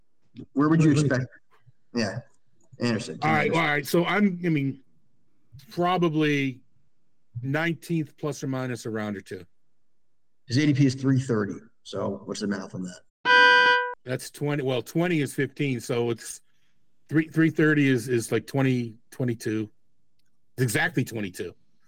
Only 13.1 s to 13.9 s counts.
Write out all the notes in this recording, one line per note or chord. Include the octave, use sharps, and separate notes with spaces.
B4 G6